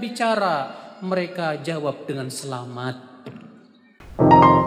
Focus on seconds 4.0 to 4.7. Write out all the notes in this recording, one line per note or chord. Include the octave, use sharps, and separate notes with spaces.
F2 C3 D#3
A#5
C6